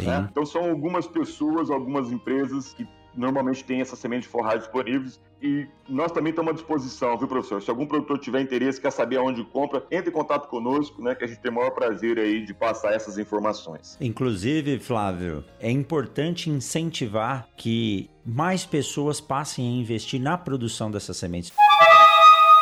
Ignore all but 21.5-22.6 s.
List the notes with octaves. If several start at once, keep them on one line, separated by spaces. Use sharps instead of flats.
G#5
D6
E5
D#6